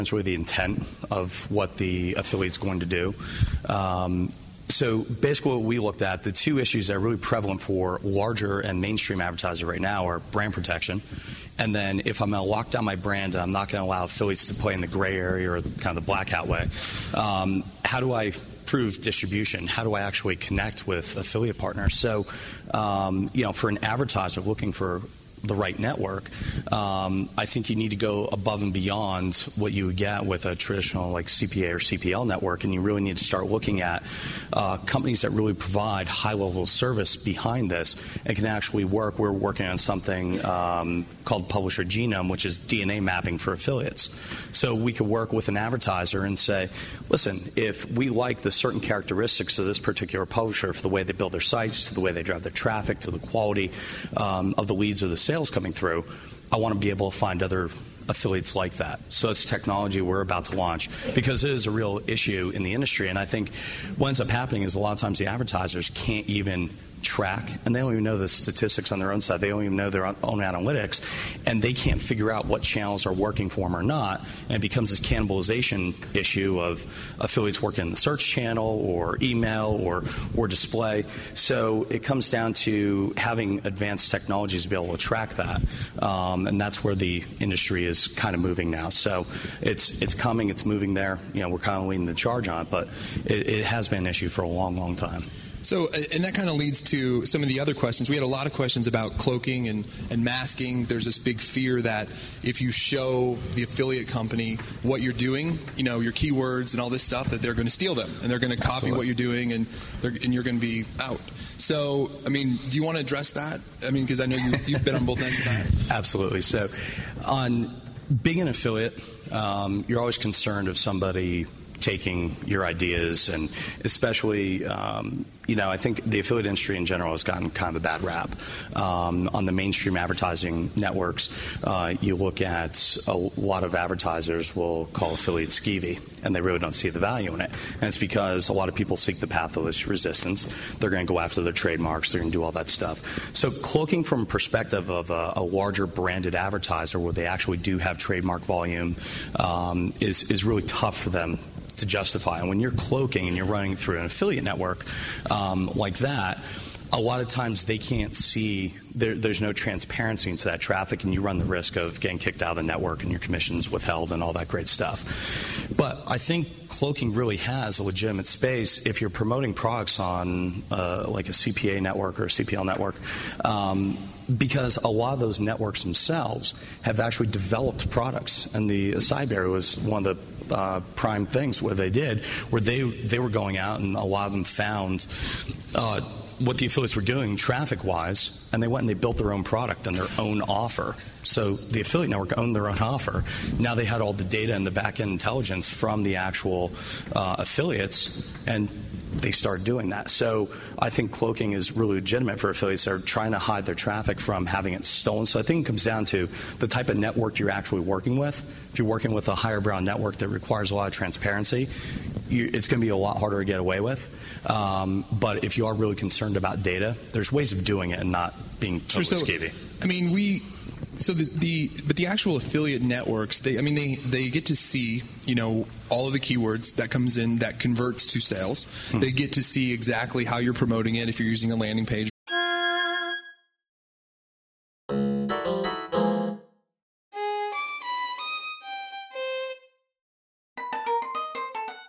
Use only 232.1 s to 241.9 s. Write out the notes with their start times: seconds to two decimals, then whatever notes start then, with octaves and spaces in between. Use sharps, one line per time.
232.29 F4 G#6
234.89 C#2
235.29 E4 F#4 A4 A#4 D5
235.45 F3 G3
235.64 D#4 E4 F#4 A4 B5
235.92 E3 F3 G#3 A#3
237.15 G#4
237.54 D6
237.84 B5
238.21 D#6
238.63 G5
239.13 C5
240.57 B5
240.73 A5
240.86 A#4
241.02 C6
241.15 D#5
241.35 C5
241.55 A4
241.68 F#5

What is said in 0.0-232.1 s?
and It's really the intent of what the affiliate's going to do. Um, so basically, what we looked at, the two issues that are really prevalent for larger and mainstream advertisers right now are brand protection. And then if I'm going to lock down my brand and I'm not going to allow affiliates to play in the gray area or kind of the blackout way, um, how do I prove distribution? How do I actually connect with affiliate partners? So, um, you know, for an advertiser looking for the right network, um, I think you need to go above and beyond what you would get with a traditional like CPA or CPL network, and you really need to start looking at uh, companies that really provide high level service behind this and can actually work. We're working on something um, called Publisher Genome, which is DNA mapping for affiliates. So we could work with an advertiser and say, listen, if we like the certain characteristics of this particular publisher, for the way they build their sites, to the way they drive their traffic, to the quality um, of the leads or the sales coming through, I want to be able to find other affiliates like that. So it's technology we're about to launch because it is a real issue in the industry. And I think what ends up happening is a lot of times the advertisers can't even track, and they don't even know the statistics on their own side. They don't even know their own analytics, and they can't figure out what channels are working for them or not. And it becomes this cannibalization issue of affiliates working in the search channel or email or or display. So it comes down to having advanced technologies to be able to track that, um, and that's where the industry is kind of moving now. So it's it's coming, it's moving there. You know, we're kind of leading the charge on it, but it, it has been an issue for a long, long time. So, uh, and that kind of leads to some of the other questions. We had a lot of questions about cloaking and, and masking. There's this big fear that if you show the affiliate company what you're doing, you know, your keywords and all this stuff, that they're going to steal them and they're going to copy Absolutely. what you're doing and, and you're going to be out. So, I mean, do you want to address that? I mean, because I know you, have been on both ends of that. Absolutely. So, on being an affiliate, um, you're always concerned of somebody taking your ideas, and especially, um, you know, I think the affiliate industry in general has gotten kind of a bad rap. Um, on the mainstream advertising networks, uh, you look at a lot of advertisers will call affiliates skeevy, and they really don't see the value in it. And it's because a lot of people seek the path of least resistance. They're going to go after their trademarks. They're going to do all that stuff. So, cloaking from perspective of a, a larger branded advertiser, where they actually do have trademark volume, um, is is really tough for them to justify. And when you're cloaking and you're running through an affiliate network um, like that, a lot of times they can't see there, there's no transparency into that traffic and you run the risk of getting kicked out of the network and your commissions withheld and all that great stuff but i think cloaking really has a legitimate space if you're promoting products on uh, like a cpa network or a cpl network um, because a lot of those networks themselves have actually developed products and the Cyber was one of the uh, prime things where they did, where they they were going out and a lot of them found. Uh, what the affiliates were doing traffic wise, and they went and they built their own product and their own offer. So the affiliate network owned their own offer. Now they had all the data and the back end intelligence from the actual uh, affiliates, and they start doing that. So I think cloaking is really legitimate for affiliates that are trying to hide their traffic from having it stolen. So I think it comes down to the type of network you're actually working with. If you're working with a higher brow network that requires a lot of transparency, you, it's going to be a lot harder to get away with. Um, but if you are really concerned about data, there's ways of doing it and not being totally sure, so, skeevy. I mean, we so the, the but the actual affiliate networks they i mean they they get to see you know all of the keywords that comes in that converts to sales hmm. they get to see exactly how you're promoting it if you're using a landing page